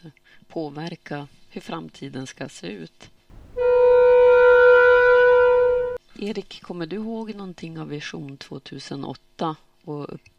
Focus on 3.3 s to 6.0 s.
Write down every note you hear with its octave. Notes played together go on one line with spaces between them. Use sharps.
A#4 B4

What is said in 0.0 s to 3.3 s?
eh, påverka hur framtiden ska se ut.